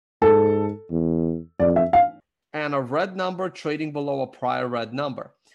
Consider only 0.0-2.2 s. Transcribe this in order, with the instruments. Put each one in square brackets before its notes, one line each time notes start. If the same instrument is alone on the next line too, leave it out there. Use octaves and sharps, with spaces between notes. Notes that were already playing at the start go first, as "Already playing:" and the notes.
[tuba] G#2 [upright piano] A4
[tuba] E2
[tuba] F2 [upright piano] D5
[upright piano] E5
F5